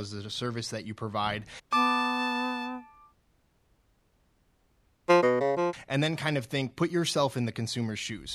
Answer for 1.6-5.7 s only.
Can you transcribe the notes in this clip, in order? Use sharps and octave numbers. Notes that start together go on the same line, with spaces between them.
B3 A5 D6
F3
B2
C#3
F3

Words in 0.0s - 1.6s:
Is it a service that you provide?